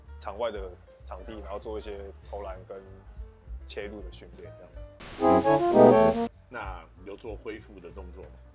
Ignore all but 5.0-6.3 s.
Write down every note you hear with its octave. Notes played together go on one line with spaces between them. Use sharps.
F#2 C4 E4 G#4
D3 E4 A4 C#5 G#5
F4
B2 G#3 A3 B3 D#4 G4
E2 A3 A4 C#5 G5
A#3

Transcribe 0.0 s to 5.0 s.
场外的场地，然后做一些投篮跟切入的训练这样子。